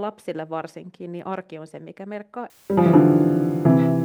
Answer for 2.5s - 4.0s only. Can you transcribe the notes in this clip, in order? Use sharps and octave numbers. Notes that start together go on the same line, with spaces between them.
G3
F3
E3
D3 F3
C3 E3